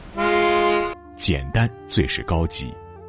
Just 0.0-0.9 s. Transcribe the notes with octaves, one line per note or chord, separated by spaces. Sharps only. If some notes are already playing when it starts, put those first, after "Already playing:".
G#3 F4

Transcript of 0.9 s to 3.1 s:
简单最是高级。